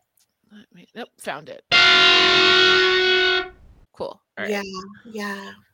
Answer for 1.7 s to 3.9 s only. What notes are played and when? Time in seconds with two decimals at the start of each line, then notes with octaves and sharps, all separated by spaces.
1.73 F#4 F5